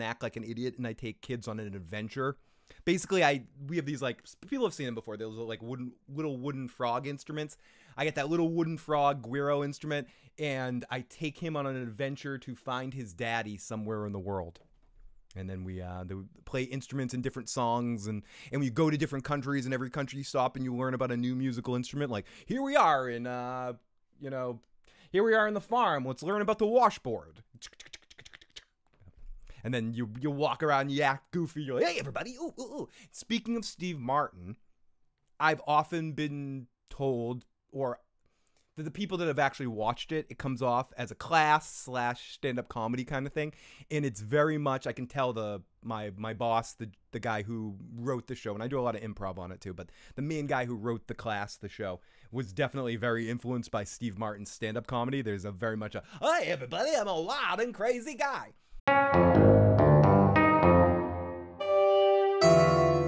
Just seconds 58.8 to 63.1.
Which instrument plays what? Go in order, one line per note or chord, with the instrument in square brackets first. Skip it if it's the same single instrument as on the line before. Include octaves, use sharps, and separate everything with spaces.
[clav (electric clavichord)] C#4
F2
G#1
D2
G2
D#4
F2
[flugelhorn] G4 [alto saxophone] D5
[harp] E2 D3 C#6 [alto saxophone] F4 [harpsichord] E5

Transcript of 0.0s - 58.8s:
act like an idiot, and I take kids on an adventure. Basically, I we have these like people have seen them before. Those like wooden little wooden frog instruments. I get that little wooden frog Guiro instrument, and I take him on an adventure to find his daddy somewhere in the world and then we uh, play instruments in different songs and and we go to different countries and every country you stop and you learn about a new musical instrument like here we are in uh you know here we are in the farm let's learn about the washboard and then you you walk around you act goofy you're like hey everybody ooh, ooh, ooh. speaking of steve martin i've often been told or the, the people that have actually watched it, it comes off as a class slash stand up comedy kind of thing, and it's very much I can tell the my my boss, the the guy who wrote the show, and I do a lot of improv on it too, but the main guy who wrote the class, the show, was definitely very influenced by Steve Martin's stand up comedy. There's a very much a hey everybody, I'm a wild and crazy guy,